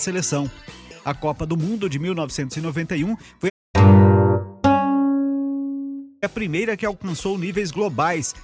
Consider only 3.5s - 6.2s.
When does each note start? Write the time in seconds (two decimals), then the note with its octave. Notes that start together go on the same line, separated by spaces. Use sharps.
3.75 G2 A#2
4.64 C#4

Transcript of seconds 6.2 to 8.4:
a primeira que alcançou níveis globais